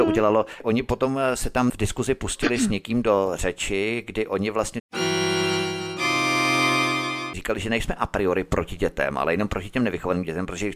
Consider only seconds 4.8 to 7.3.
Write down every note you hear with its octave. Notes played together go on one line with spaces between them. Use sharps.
G2 E3 F#3 G5 F6
C3 D#4 F4 C6 D6 D#6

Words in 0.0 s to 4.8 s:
to udělalo. Oni potom eh, se tam v diskuzi pustili s někým do řeči, kdy oni vlastně